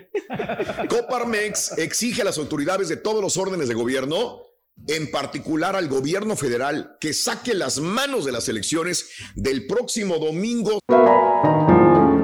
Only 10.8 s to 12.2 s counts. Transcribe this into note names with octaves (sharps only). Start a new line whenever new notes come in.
B3 F#4 A#4 B4 E5 F5
D5 G#5 A#5 B5
D#3 D#5 A#5
E2 D#3 F3 G#3
A3 C#4